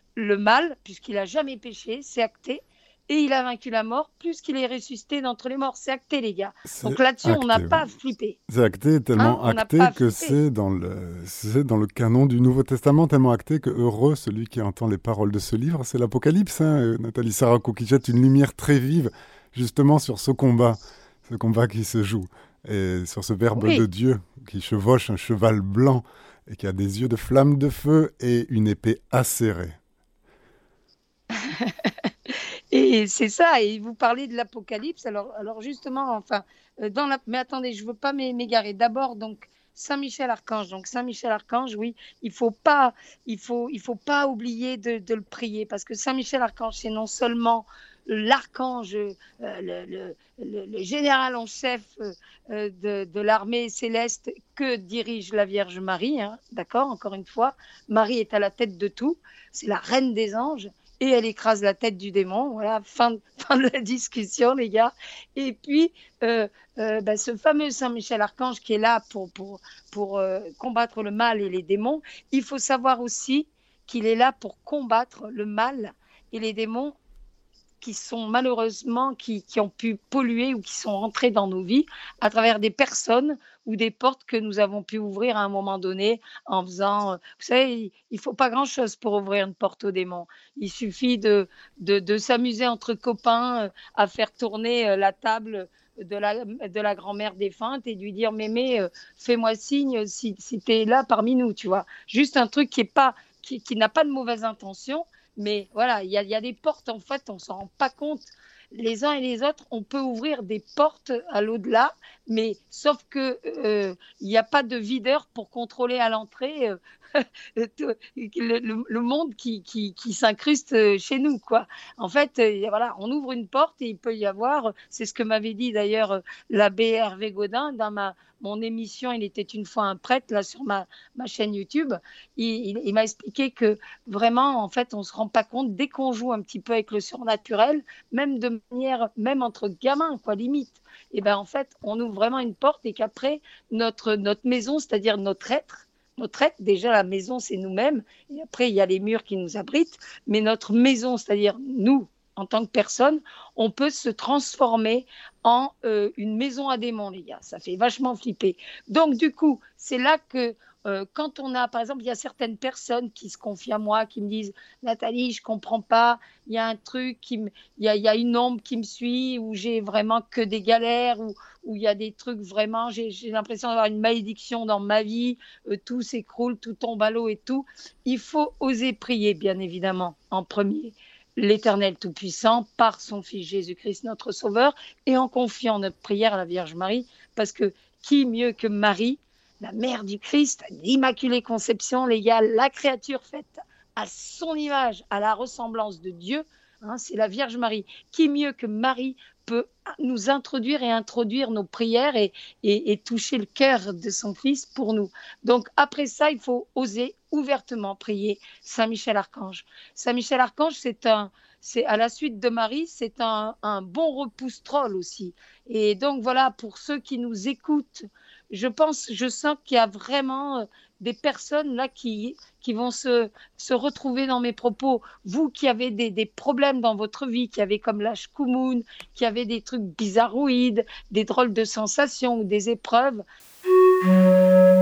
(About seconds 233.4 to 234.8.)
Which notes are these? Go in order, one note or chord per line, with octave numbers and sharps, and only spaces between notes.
F#4
F#3